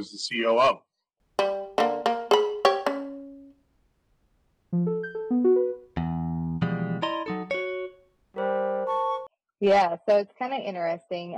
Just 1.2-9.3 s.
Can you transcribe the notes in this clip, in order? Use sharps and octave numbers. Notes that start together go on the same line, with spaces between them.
G3
D3 A#3
A#3
G#4 B5
G4 C#5
C#4
F3
A4
G6
A4
B3
F#4
B4
E2
B2 E3 F3 G3 G#3
E4 D5 D#5 A#5 C6
F#3 D#4 A4
F#4 C#5
G3 A#4 C5
A5 C#6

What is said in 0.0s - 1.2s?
as the COO?